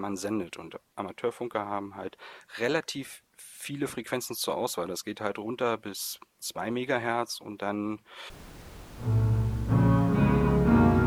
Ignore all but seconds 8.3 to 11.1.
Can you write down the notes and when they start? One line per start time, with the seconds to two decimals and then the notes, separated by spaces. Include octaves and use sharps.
8.97 B1 A2
9.66 A#1 F2 A#2 C#3
10.11 F1 C2 F2 C#3 G#3 B3
10.64 C2 F#2 B2 D#3 A#3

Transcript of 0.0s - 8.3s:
man sendet. Und Amateurfunker haben halt relativ viele Frequenzen zur Auswahl. Das geht halt runter bis 2 Megahertz und dann